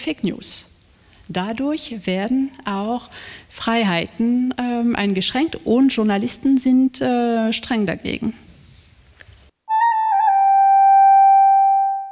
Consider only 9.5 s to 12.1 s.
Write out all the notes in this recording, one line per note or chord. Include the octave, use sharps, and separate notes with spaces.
A5
A#5
A5
G5
A5
G5